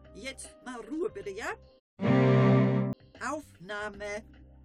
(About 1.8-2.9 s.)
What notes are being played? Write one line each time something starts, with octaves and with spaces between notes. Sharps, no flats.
C3 G3 A#3